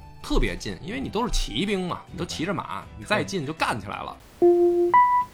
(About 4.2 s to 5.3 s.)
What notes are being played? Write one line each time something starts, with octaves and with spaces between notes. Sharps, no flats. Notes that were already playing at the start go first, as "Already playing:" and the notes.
F4
B5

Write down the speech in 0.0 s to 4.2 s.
特别近，因为你都是骑兵嘛，你都骑着马，你再近就干起来了。